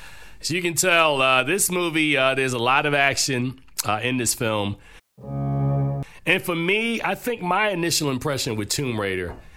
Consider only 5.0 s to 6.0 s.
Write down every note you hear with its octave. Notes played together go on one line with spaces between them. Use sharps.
C#2 C#3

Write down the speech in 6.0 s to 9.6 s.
And for me, I think my initial impression with Tomb Raider